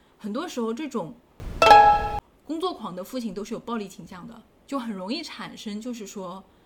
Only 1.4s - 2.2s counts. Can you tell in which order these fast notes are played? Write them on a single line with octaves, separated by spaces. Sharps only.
E5 A4 G#5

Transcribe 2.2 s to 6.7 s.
工作狂的父亲都是有暴力倾向的，就很容易产生就是说